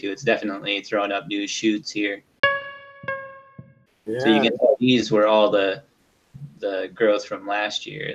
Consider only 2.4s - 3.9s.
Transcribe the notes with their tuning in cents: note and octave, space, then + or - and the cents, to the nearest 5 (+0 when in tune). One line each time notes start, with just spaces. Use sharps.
C#5 +10
C#5 -40